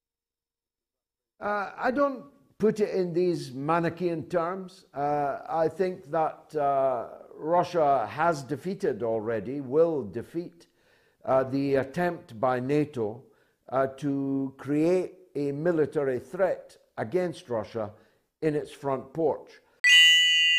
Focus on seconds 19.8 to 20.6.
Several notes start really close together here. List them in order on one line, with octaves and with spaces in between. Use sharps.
B6 D#7 F7 F#7